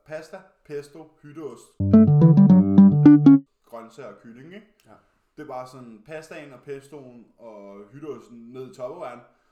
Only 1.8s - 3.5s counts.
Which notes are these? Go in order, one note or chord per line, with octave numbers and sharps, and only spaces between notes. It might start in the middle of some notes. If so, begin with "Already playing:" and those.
Already playing: G2
A3
D3
E3
G3
G2 F#3
G3
D3
D4
C#4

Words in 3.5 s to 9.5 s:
grøntsager og kylling, ikke? Ja. Det er bare sådan pastaen og pestoen og hytteosten ned i toppeværen.